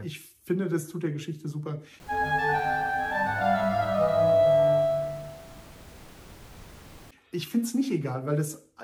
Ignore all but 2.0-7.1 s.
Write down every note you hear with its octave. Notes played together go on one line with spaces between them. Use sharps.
F2 G#5
D3 G#5
D3 A5
F#5
F2 G5
D3
F2 G5
F2 G#5
G3 A5
G#2 F#5
E5
G3 F5
G3 E5
G#2 F5
G3 E5
E3 D#5
G#2 E5
G2
D3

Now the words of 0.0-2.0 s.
Ich finde, das tut der Geschichte super.